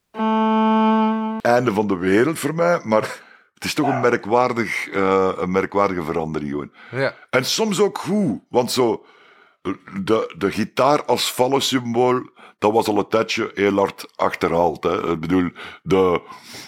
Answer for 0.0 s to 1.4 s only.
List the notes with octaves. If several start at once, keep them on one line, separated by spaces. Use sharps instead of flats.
A3